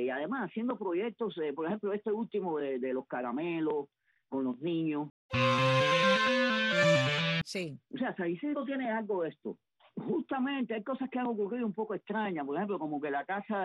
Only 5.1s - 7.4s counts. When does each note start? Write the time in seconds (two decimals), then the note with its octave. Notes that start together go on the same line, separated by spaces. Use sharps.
5.34 B2 C5
5.58 C3
5.80 D3
5.91 E3
6.03 G3
6.15 A3
6.26 B3
6.50 A3
6.72 F3 D5
6.84 E3
6.96 C3
7.07 D3
7.18 E3